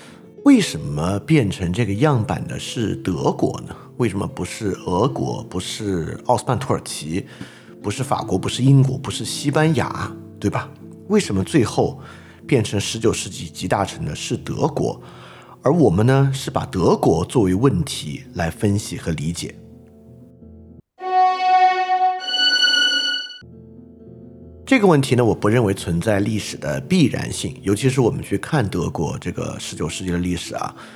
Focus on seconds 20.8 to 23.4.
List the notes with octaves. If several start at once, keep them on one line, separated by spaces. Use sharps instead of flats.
F#4
F#6